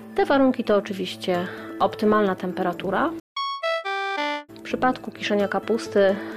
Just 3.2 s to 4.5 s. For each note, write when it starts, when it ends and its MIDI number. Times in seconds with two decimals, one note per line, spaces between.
3.37 3.56 85
3.63 3.78 76
3.85 4.14 67
4.17 4.37 62